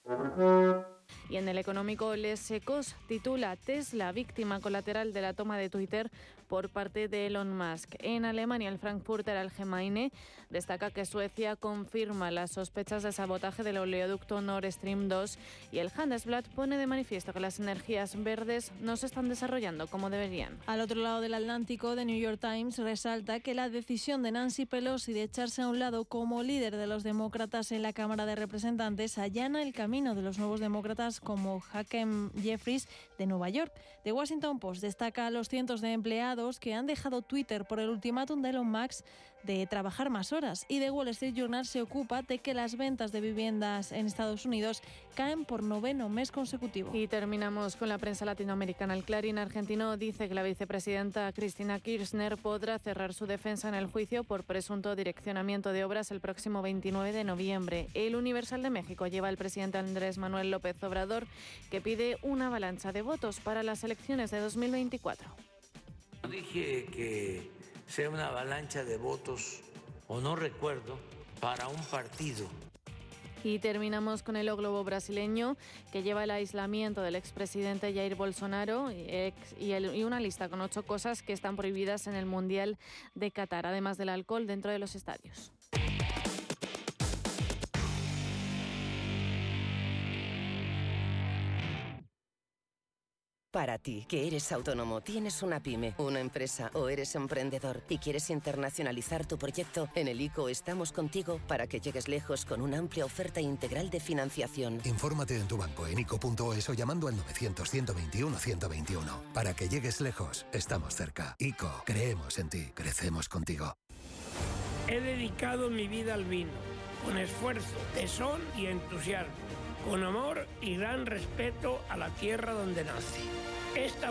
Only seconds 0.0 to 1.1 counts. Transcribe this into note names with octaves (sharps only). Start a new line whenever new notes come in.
B2
E2
C#3
E2
F#3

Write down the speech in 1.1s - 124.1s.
y en el económico Les Ecos titula Tesla víctima colateral de la toma de Twitter por parte de Elon Musk. En Alemania, el Frankfurter Allgemeine destaca que Suecia confirma las sospechas de sabotaje del oleoducto Nord Stream 2 y el Handelsblatt pone de manifiesto que las energías verdes no se están desarrollando como deberían. Al otro lado del Atlántico, The New York Times resalta que la decisión de Nancy Pelosi de echarse a un lado como líder de los demócratas en la Cámara de Representantes allana el camino de los nuevos demócratas como Hakeem Jeffries de Nueva York. The Washington Post destaca a los cientos de empleados que han dejado Twitter por el ultimátum de Elon Musk de trabajar más horas y The Wall Street Journal se ocupa de que las ventas de viviendas en Estados Unidos caen por noveno mes consecutivo. Y terminamos con la prensa latinoamericana. El Clarín argentino dice que la vicepresidenta Cristina Kirchner podrá cerrar su defensa en el juicio por presunto direccionamiento de obras el próximo 29 de noviembre. El Universal de México lleva al presidente Andrés Manuel López Obrador que pide una avalancha de votos para las elecciones de 2024. Dije que sea una avalancha de votos, o no recuerdo, para un partido Y terminamos con el globo brasileño que lleva el aislamiento del expresidente Jair Bolsonaro y, y, una lista con ocho cosas que están prohibidas en el Mundial de Qatar, además del alcohol dentro de los estadios. Para ti, que eres autónomo, tienes una pyme, una empresa o eres emprendedor y quieres internacionalizar tu proyecto, en el ICO estamos contigo para que llegues lejos con una amplia oferta integral de financiación. Infórmate en tu banco en ICO.es o llamando al 900-121-121. Para que llegues lejos, estamos cerca. ICO, creemos en ti, crecemos contigo. He dedicado mi vida al vino, con esfuerzo, tesón y entusiasmo, con amor y gran respeto a la tierra donde nací. Esta